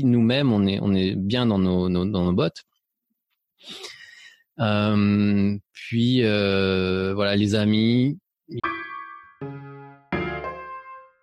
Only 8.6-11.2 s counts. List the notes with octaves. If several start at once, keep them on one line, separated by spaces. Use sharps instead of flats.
C#6 D6 G6 G#6 B6 D7
C#3
D2 F3 F5 G#6 C7 D7
C5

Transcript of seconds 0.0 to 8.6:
nous-mêmes on est on est bien dans nos, nos dans nos bottes euh, puis euh, voilà, les amis, il